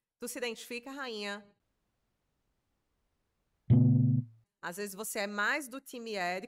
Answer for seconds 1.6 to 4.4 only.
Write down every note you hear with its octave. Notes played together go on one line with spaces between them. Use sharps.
A#2 C#3 A3 B3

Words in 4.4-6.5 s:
Às vezes você é mais do time Ed.